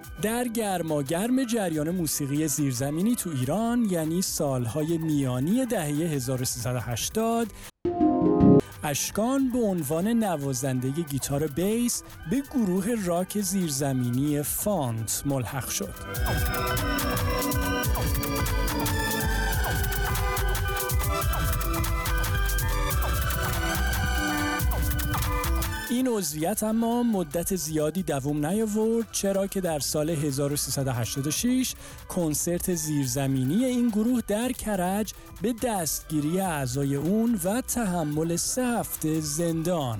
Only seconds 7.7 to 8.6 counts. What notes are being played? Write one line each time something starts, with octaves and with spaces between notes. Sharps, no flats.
F4
C4 D#4
F3 G#4
B2 D#3 F#3 G#3 A3 C#4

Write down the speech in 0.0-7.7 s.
در گرماگرم جریان موسیقی زیرزمینی تو ایران یعنی سالهای میانی دهه 1380